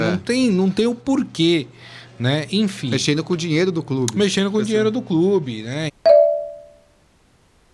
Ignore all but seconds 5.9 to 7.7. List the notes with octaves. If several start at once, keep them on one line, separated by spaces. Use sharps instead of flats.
D5 E5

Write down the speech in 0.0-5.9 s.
É. Não, tem, não tem o porquê, né? Enfim. Mexendo com o dinheiro do clube. Mexendo com o Assim, dinheiro do clube, né?